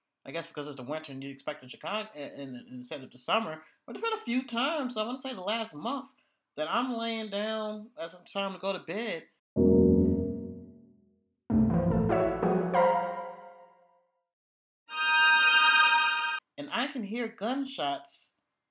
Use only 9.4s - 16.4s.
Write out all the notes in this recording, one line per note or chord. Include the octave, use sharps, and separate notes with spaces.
E1 F#2 A#3
C2 G2 A3
E3 F3
A1 A4
E4 F#4 C#5 E5
F3 G3 F#4 G#4
C5 F5 A#5 B5
A#5 D#6 F6 G6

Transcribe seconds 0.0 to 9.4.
I guess because it's the winter and you expect in Chicago in, instead of the summer. But there's been a few times. I want to say the last month that I'm laying down as I'm trying to go to bed,